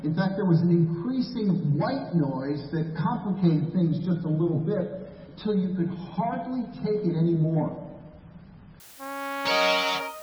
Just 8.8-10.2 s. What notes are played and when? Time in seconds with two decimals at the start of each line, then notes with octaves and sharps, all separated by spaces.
9.00 C#4
9.47 A#4 C#5 D#5 F#5